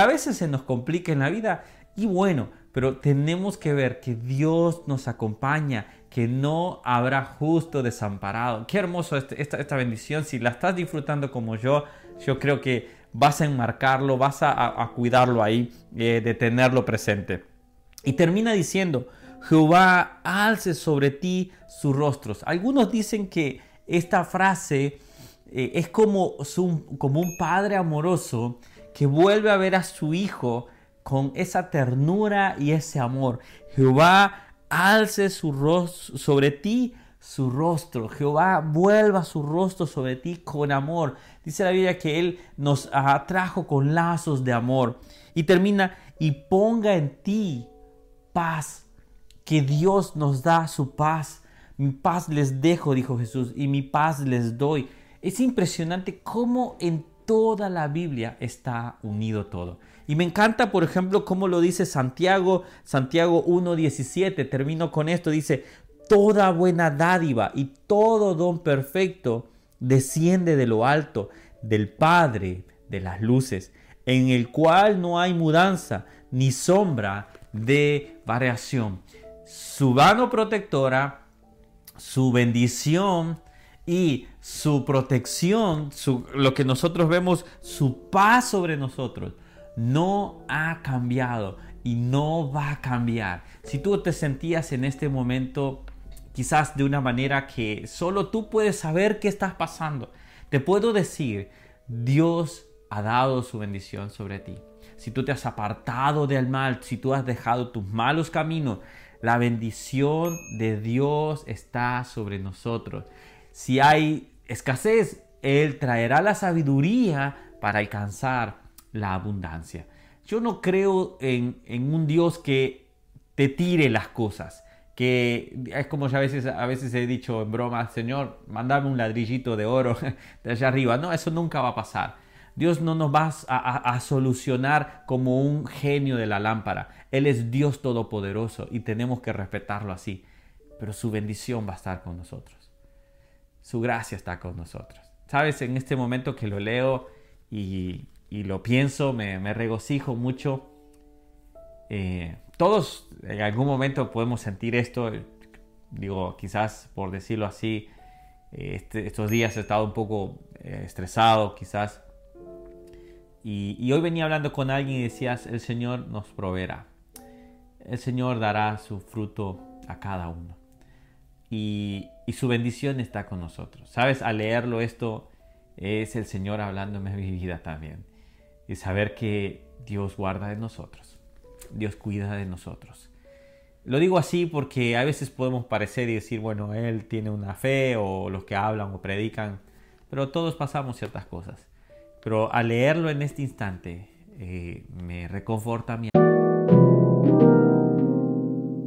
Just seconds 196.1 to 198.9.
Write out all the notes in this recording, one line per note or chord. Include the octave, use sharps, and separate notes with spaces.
E3 G#3 A#3 F#4 D5 F#5
C3 E3 F3 G3 G#3 B4
C#4 D#4 G4
E3 A3 B3 A#4
C4